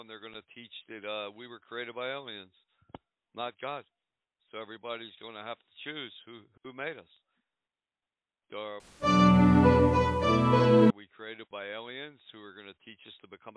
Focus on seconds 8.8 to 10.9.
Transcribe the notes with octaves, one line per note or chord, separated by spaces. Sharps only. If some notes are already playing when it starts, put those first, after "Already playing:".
E2 B2 F#3 D4 D5
B4
B4
B2 A3 E4 D5
B4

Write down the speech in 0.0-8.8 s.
and they're going to teach that uh, we were created by aliens, not God. So everybody's going to have to choose who who made us. Are